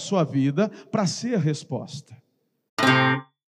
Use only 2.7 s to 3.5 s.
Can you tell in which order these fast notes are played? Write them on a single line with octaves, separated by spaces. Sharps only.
A2 C4 C3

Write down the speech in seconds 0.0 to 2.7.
sua vida para ser resposta.